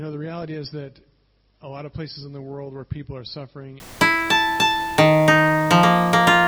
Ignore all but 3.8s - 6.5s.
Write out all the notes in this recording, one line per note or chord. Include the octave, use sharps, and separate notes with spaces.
E4
A5
A5
D#3
D#4
F3
A#3
A#3
F4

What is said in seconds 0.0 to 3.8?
know the reality is that a lot of places in the world where people are suffering